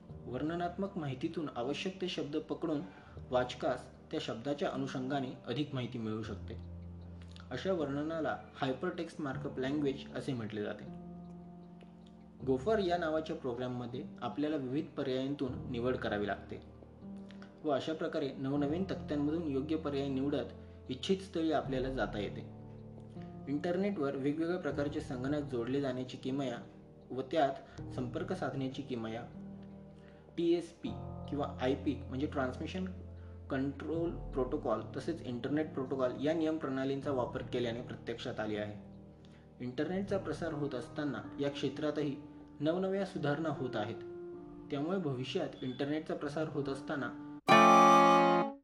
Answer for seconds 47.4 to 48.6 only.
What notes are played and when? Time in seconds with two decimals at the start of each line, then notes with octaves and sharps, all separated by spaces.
47.49 F3 A3 C#4 F4 D#5 G5 D6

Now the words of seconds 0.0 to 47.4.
वर्णनात्मक माहितीतून आवश्यक ते शब्द पकडून वाचकास त्या शब्दाच्या अनुषंगाने अधिक माहिती मिळू शकते. अशा वर्णनाला हायपरटेक्स्ट मार्कअप लँग्वेज असे म्हटले जाते. गोफर या नावाच्या प्रोग्राममध्ये आपल्याला विविध पर्यायांतून निवड करावी लागते व अशा प्रकारे नवनवीन तक्त्यांमधून योग्य पर्याय निवडत इच्छित स्थळी आपल्याला जाता येते. इंटरनेटवर वेगवेगळ्या प्रकारचे संगणक जोडले जाण्याची किमया व त्यात संपर्क साधण्याची किमया टी एस पी किंवा आय पी म्हणजे ट्रान्समिशन कंट्रोल प्रोटोकॉल तसेच इंटरनेट प्रोटोकॉल या नियम प्रणालींचा वापर केल्याने प्रत्यक्षात आली आहे. इंटरनेटचा प्रसार होत असताना या क्षेत्रातही नवनव्या सुधारणा होत आहेत. त्यामुळे भविष्यात इंटरनेटचा प्रसार होत असताना